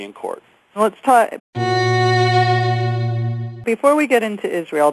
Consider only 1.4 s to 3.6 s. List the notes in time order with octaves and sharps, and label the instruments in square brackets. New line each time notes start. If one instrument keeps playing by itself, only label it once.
[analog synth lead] A#2 [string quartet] F#4